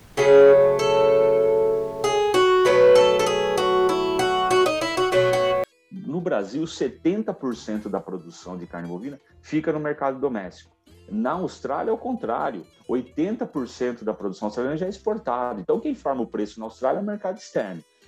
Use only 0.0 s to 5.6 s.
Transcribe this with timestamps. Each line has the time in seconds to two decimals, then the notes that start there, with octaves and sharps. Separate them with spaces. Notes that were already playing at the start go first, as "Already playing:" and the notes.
0.17 C#3 F#3 A3 G#4
0.79 A4
2.04 G#4
2.34 F#4
2.65 B2 F#3 A3 B4
2.95 A4
3.19 A4
3.26 G#4
3.58 F#4
3.89 E4
4.19 F#4
4.51 F#4
4.66 D#4
4.81 E4
4.97 F#4
5.12 B2 F#3 A3 F#4
5.33 F#4